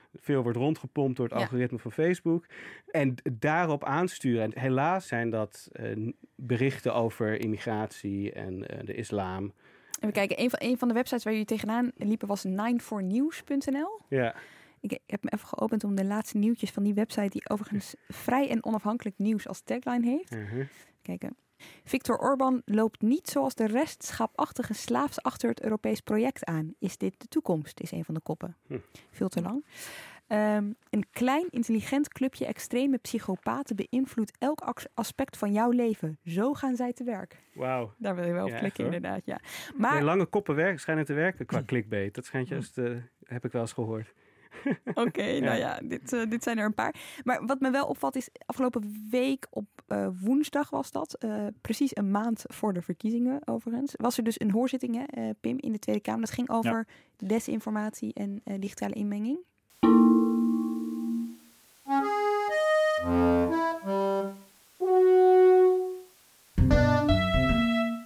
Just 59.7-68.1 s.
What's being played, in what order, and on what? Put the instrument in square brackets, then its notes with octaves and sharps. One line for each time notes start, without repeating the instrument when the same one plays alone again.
[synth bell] A#3 D#4 E4
[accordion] C#4
G#4
D#5
F2
E4
G3
[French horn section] F#4
[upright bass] F#2 C3
[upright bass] G1 B2 [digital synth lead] D4
[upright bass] F#2 [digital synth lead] E5
[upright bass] C3
A#3